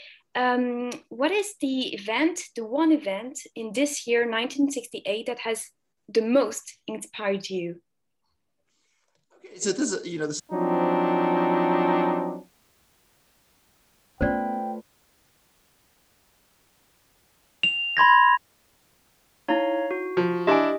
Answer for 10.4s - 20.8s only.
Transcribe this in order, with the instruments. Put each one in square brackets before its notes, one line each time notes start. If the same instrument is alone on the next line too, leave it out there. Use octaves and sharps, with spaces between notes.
[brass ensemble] F3 F#3 C4 D4 D#4
[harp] A3 F4 B4 [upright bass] B3 C#4 [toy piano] C5 D5 [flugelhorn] G5
[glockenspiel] F7
B5 C6 G#6 A#6
[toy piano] D#4 E4 [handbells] C#5 F5 A#5
[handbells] F#4
[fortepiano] F3
[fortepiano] D4 E4 [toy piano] G4 G#5 [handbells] D#5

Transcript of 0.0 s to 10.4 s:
Um, what is the event, the one event in this year, 1968, that has the most inspired you? Okay, so this is you know this